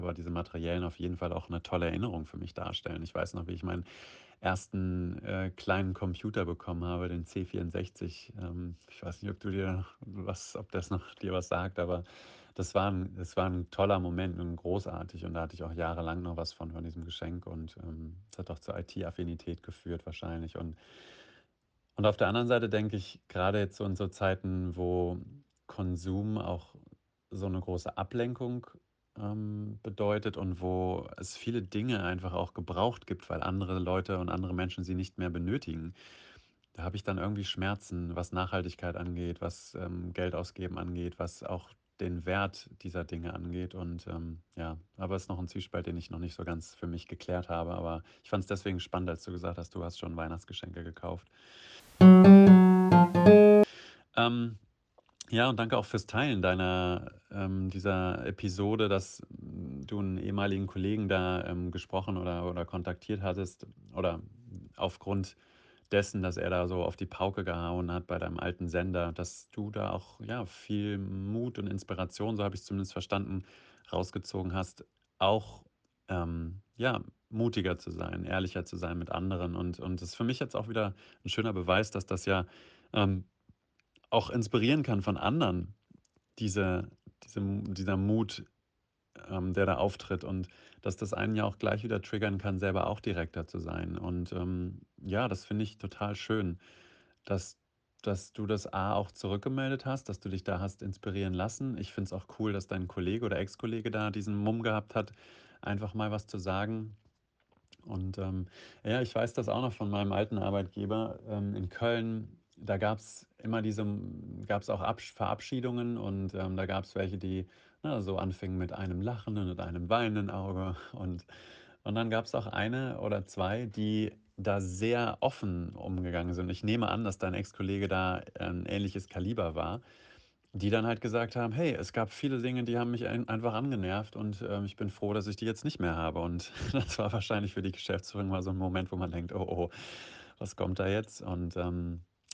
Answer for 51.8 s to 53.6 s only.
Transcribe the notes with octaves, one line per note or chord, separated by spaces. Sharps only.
F#3
G3
F#3
F3
F3
G#3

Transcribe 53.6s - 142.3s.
Ähm, ja, und danke auch fürs Teilen deiner ähm, dieser Episode, dass du einen ehemaligen Kollegen da ähm, gesprochen oder, oder kontaktiert hattest oder aufgrund dessen, dass er da so auf die Pauke gehauen hat bei deinem alten Sender, dass du da auch ja viel Mut und Inspiration, so habe ich es zumindest verstanden, rausgezogen hast, auch ähm, ja mutiger zu sein, ehrlicher zu sein mit anderen. Und und das ist für mich jetzt auch wieder ein schöner Beweis, dass das ja ähm, auch inspirieren kann von anderen, diese, diese, dieser Mut, ähm, der da auftritt und dass das einen ja auch gleich wieder triggern kann, selber auch direkter zu sein. Und ähm, ja, das finde ich total schön, dass dass du das A auch zurückgemeldet hast, dass du dich da hast inspirieren lassen. Ich finde es auch cool, dass dein Kollege oder Ex-Kollege da diesen Mumm gehabt hat, einfach mal was zu sagen. Und ähm, ja, ich weiß das auch noch von meinem alten Arbeitgeber ähm, in Köln. Da gab es immer diese, gab es auch Absch Verabschiedungen und ähm, da gab es welche, die na, so anfingen mit einem lachenden und einem weinenden Auge. Und, und dann gab es auch eine oder zwei, die da sehr offen umgegangen sind. Ich nehme an, dass dein Ex-Kollege da ein ähnliches Kaliber war, die dann halt gesagt haben, hey, es gab viele Dinge, die haben mich einfach angenervt und äh, ich bin froh, dass ich die jetzt nicht mehr habe. Und das war wahrscheinlich für die Geschäftsführung mal so ein Moment, wo man denkt, oh, oh, was kommt da jetzt? Und ähm,